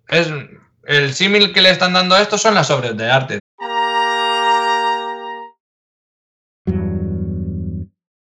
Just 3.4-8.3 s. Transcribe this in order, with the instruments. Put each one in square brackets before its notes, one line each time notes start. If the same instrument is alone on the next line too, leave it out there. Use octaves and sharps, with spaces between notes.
[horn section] A#3 G4 A#5
[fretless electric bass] E2 G2 F#3